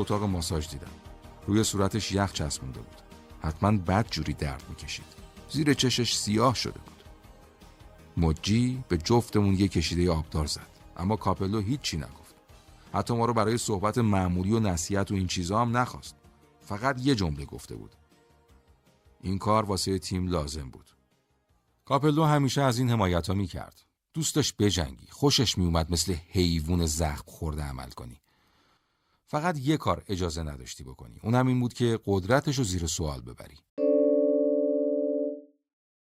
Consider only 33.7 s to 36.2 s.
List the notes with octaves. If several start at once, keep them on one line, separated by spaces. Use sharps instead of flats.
C#4 D4 A4 C5 D5